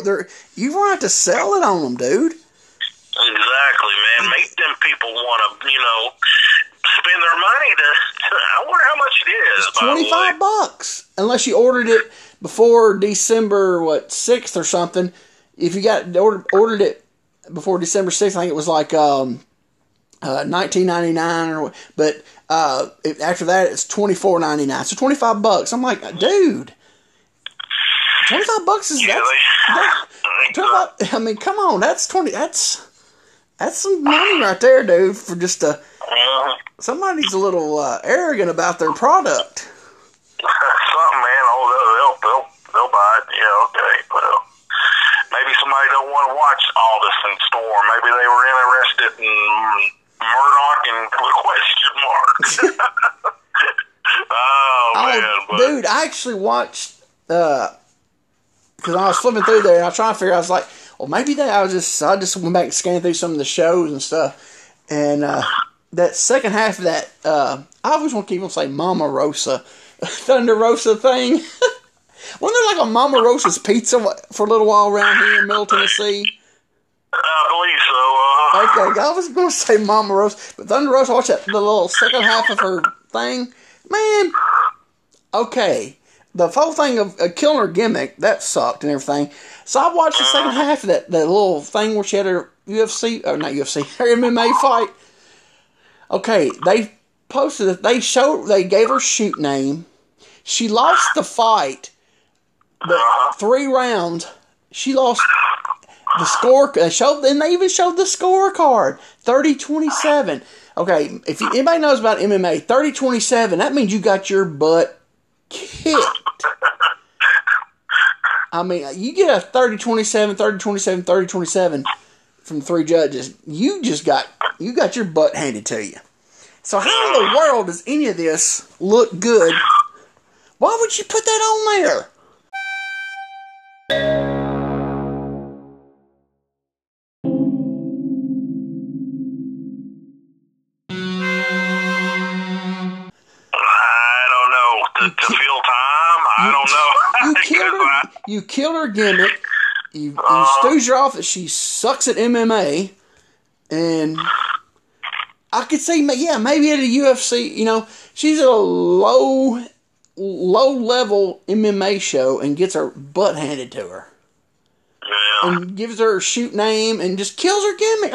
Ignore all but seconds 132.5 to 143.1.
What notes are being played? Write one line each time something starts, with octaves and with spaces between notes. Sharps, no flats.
G5
C#2 C#5 D#5
D3 E3 G#3 C4 C#4 E4
F#3
C5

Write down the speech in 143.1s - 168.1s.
I don't know. To, to fill time? I don't know. you killed her. You killed her gimmick. You, you uh. stooged her off that she sucks at MMA, and I could say, ma- yeah, maybe at a UFC. You know, she's at a low, low level MMA show and gets her butt handed to her, Yeah. and gives her a shoot name and just kills her gimmick.